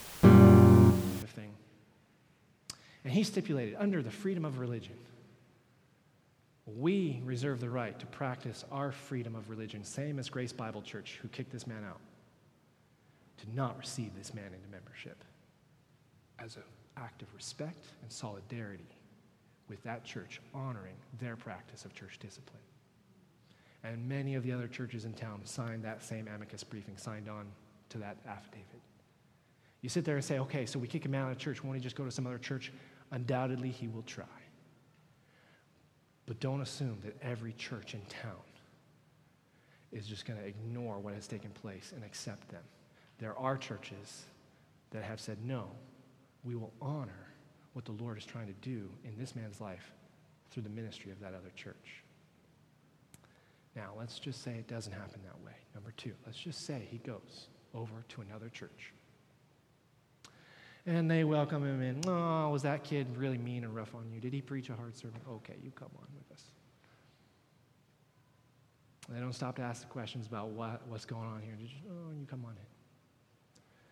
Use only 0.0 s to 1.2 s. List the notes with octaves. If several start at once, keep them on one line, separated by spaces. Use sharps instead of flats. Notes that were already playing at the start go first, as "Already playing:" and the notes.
F#2 A#2 G3